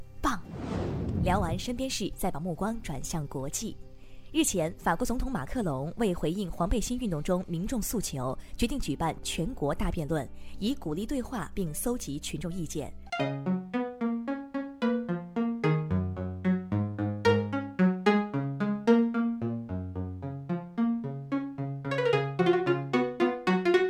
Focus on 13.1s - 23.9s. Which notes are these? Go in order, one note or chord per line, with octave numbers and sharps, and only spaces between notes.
F5
C#3 D#5
F#3
B3
A#3
C#4
C#4
A#3 B4
F3
A#3
D#3 G#4
F#2
F#2
F#3
G#2
G#2
G#2 A#4
C#4
F#3
G#3 G#4
C#3
G#3
A#3 A#4
A#3
A#2
F#2
F#2
C#3
F3
A#3
C#3
C#4
C#3
C#3
C#5
B4
A#4
C#3 G#4
F3 F#4
F4
F#4
C#3 F4
B3 F#4
B3 F4
F#3 F#4
F4
F#4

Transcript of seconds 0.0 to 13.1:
棒！聊完身边事，再把目光转向国际。日前，法国总统马克龙为回应黄背心运动中民众诉求，决定举办全国大辩论，以鼓励对话并搜集群众意见。